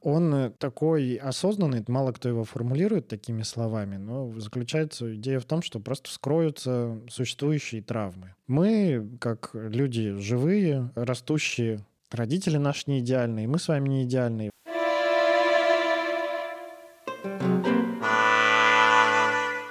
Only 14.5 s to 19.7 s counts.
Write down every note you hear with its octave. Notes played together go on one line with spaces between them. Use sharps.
E4 F4 D5
C5
G3
C3 F#3 G#3
A#3 C4 G4 B4 C5 A#5
A2 D4 B4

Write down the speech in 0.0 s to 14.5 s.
Он э, такой осознанный, мало кто его формулирует такими словами, но заключается идея в том, что просто вскроются существующие травмы. Мы, как люди живые, растущие Родители наши не идеальные, мы с вами не идеальные.